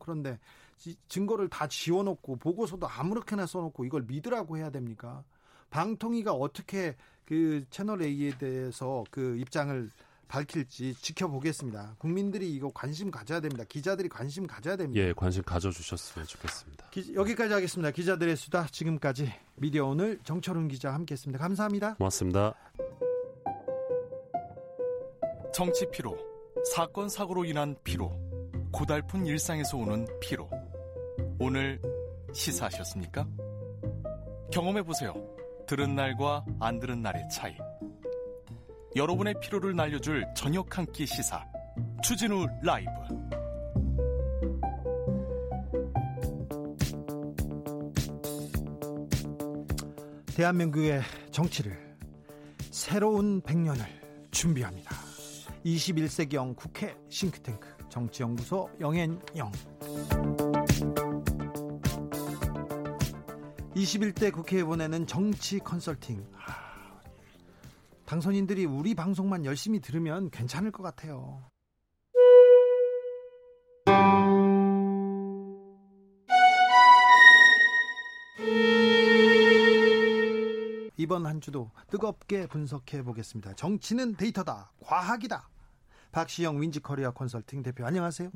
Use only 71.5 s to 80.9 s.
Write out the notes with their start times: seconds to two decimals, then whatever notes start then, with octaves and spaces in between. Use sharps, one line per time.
72.15 B4
73.87 G3 G4
76.31 F#5
76.71 B5
77.11 A#6
78.40 A3 A4 A#4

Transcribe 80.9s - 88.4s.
이번 한 주도 뜨겁게 분석해 보겠습니다. 정치는 데이터다. 과학이다. 박시영 윈지커리어 컨설팅 대표 안녕하세요.